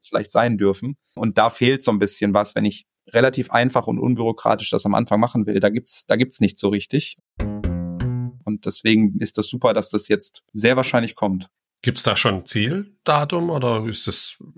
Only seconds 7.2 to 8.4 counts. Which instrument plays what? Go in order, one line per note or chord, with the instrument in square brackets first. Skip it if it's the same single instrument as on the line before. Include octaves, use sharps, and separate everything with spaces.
[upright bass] G#2
F2
B2